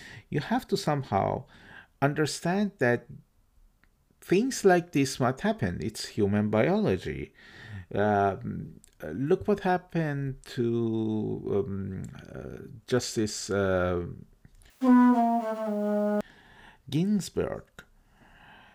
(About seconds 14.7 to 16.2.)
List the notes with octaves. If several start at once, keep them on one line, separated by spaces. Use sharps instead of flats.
C4
B3
A#3
A3
A3
G#3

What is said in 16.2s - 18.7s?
Ginsburg.